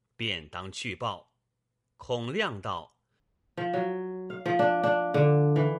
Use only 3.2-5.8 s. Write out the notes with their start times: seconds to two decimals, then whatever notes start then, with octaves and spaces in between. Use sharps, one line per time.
3.57 F3
3.74 F#3
4.30 F5
4.46 F3
4.59 D4
4.84 D4
5.14 D3
5.56 E3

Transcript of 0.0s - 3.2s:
便当去报。”孔亮道